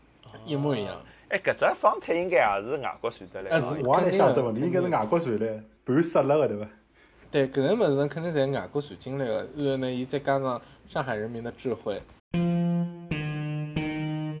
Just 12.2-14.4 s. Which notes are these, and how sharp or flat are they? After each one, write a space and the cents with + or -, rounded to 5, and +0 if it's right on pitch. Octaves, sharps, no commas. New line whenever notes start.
F3 -25
D3 +40
D#3 -15